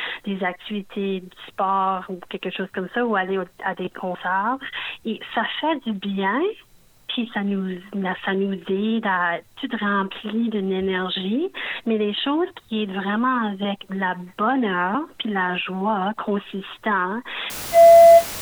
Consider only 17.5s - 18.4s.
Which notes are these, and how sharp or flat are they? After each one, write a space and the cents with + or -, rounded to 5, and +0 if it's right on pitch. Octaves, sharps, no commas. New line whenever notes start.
E5 +40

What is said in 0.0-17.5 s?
des activités du sport ou quelque chose comme ça, ou aller à des concerts. Et ça fait du bien, puis ça nous, ça nous aide à tout rempli d'une énergie. Mais les choses qui aident vraiment avec la bonheur puis la joie consistant,